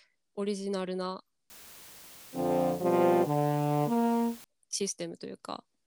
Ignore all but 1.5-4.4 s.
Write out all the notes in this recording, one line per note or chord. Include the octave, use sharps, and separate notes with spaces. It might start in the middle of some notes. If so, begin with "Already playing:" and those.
F2 D3 F3 C4
B2 F3 G3 C4 F4
D3
A#3